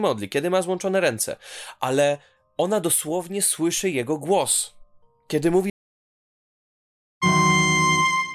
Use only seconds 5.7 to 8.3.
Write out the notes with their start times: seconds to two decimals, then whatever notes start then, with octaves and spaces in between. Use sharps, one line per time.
7.23 E2 D#3 F#3 C6